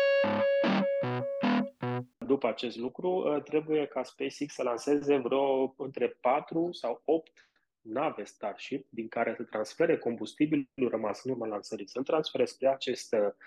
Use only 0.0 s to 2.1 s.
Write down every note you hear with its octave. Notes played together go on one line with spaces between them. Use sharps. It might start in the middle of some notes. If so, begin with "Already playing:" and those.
Already playing: C#5
G#2
G3 A#3 C#4 E4
B2
G#3 B3
B2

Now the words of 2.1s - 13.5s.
După acest lucru, uh, trebuie ca SpaceX să lanseze vreo între 4 sau 8 nave Starship din care să transfere combustibilul rămas în urma lansării, să-l transfere spre acest